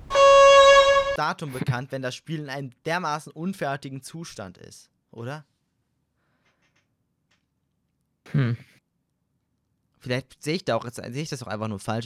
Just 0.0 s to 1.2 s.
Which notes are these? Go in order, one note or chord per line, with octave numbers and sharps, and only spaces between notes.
C#5